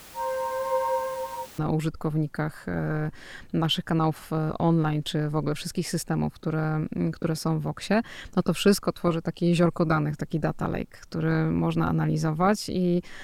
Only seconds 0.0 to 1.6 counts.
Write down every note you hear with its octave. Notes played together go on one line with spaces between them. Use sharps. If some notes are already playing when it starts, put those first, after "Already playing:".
C5 A#5